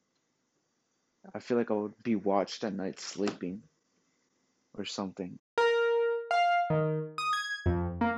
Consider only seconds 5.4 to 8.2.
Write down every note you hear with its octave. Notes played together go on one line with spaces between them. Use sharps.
A#4
F5
D#3
D#6
G#6
F2
A#3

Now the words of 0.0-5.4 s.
I feel like I would be watched at night sleeping or something.